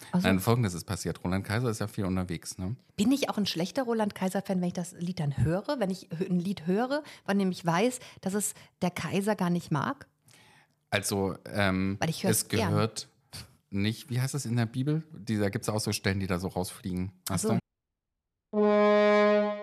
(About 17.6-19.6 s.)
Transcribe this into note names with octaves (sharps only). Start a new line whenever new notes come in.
G#3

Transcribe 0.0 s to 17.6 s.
Ach so. Nein, folgendes ist passiert. Roland Kaiser ist ja viel unterwegs, ne? Bin ich auch ein schlechter Roland Kaiser-Fan, wenn ich das Lied dann höre, wenn ich ein Lied höre, weil nämlich weiß, dass es der Kaiser gar nicht mag? Also, ähm, es gehört nicht, wie heißt es in der Bibel? Die, da gibt es auch so Stellen, die da so rausfliegen. Weißt So, du?